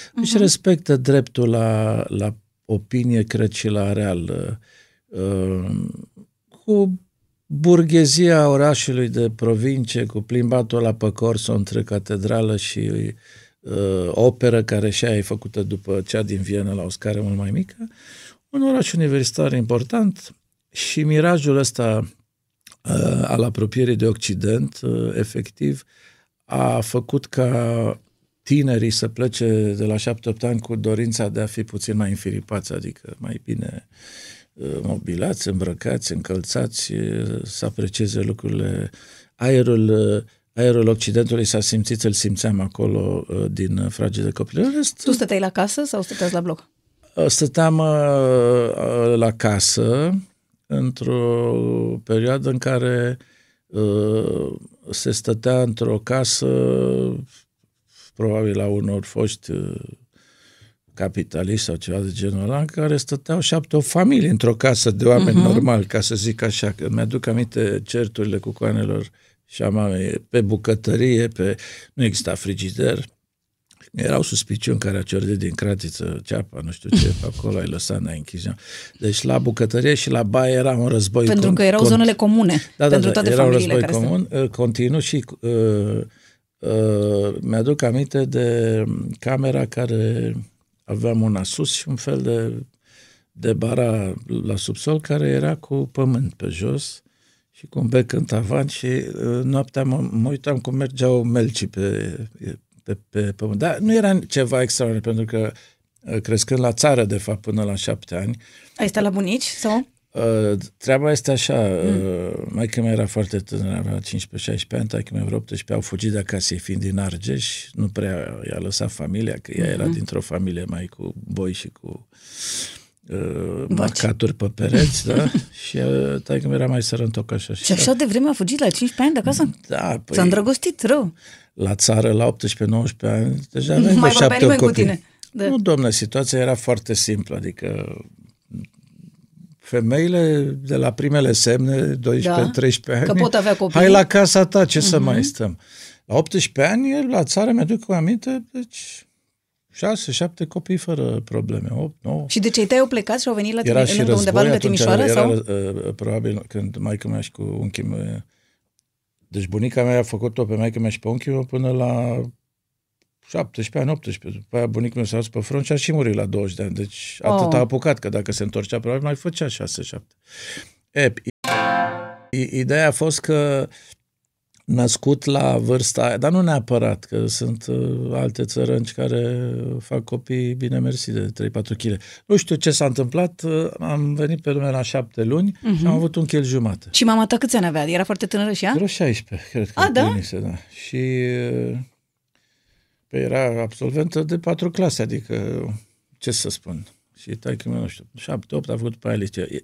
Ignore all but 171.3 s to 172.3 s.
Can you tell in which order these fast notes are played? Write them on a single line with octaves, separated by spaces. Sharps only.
C4 F3 A2